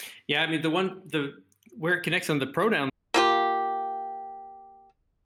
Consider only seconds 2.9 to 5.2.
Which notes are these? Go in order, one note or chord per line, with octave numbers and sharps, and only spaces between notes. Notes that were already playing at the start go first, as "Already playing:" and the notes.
A#3 F4 G4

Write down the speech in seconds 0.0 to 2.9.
Yeah, I mean the one the where it connects on the pronoun